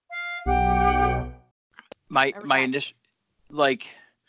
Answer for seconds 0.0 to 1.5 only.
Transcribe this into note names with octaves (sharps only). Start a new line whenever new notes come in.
F5
B1 G4 F#5 G5